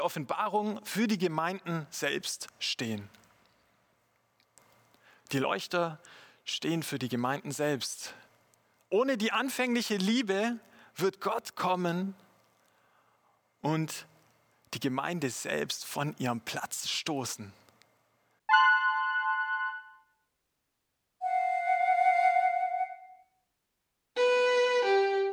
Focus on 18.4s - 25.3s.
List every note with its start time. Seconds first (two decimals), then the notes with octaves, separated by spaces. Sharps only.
18.49 A5 C6 F#6
21.21 F5 F#5
24.17 B4
24.85 G4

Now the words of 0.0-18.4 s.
der Offenbarung für die Gemeinden selbst stehen. Die Leuchter stehen für die Gemeinden selbst. Ohne die anfängliche Liebe wird Gott kommen und die Gemeinde selbst von ihrem Platz stoßen.